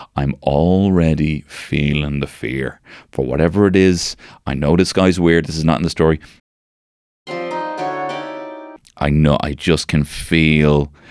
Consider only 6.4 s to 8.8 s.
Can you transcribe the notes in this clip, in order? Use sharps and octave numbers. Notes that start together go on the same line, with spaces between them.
F3 G3 C4 C6
D#4
D3 E4 F#4 C#5
D#4 E4 G4 D5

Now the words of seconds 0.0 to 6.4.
I'm already feeling the fear. For whatever it is, I know this guy's weird. This is not in the story.